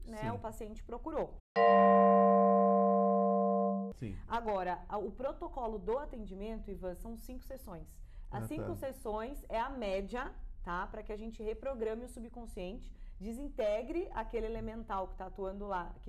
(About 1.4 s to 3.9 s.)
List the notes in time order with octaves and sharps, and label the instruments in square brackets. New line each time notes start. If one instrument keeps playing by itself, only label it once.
[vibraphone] G3 A#4 D5 F5 C6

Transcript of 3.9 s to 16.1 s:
Sim. Agora, o protocolo do atendimento, Ivan, são cinco sessões. As Ah, cinco tá. sessões é a média, tá? Para que a gente reprograme o subconsciente, desintegre aquele elemental que está atuando lá, que